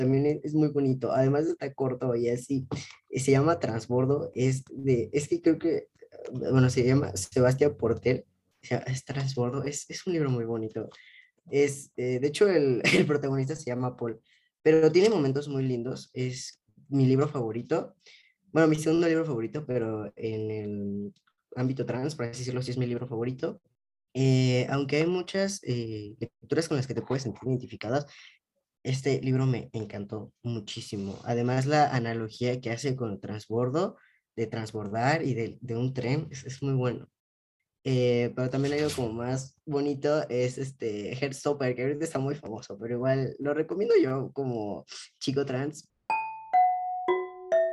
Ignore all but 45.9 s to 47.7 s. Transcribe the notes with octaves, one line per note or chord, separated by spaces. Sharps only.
A5
F#5
F#4
E5